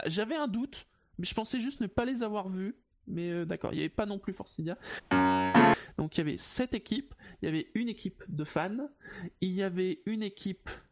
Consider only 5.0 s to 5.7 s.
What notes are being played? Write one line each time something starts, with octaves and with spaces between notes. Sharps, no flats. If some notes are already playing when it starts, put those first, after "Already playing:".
F#2
C#3 F3 A3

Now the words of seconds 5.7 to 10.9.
Donc il y avait sept équipes, il y avait une équipe de fans, il y avait une équipe